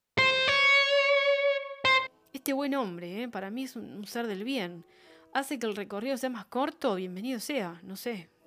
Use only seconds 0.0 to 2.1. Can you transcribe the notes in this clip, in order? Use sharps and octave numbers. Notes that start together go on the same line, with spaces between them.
C5
C#5
C5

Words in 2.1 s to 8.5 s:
este buen hombre, ¿eh? para mí es un, ser del bien. Hace que el recorrido sea más corto, bienvenido sea, no sé,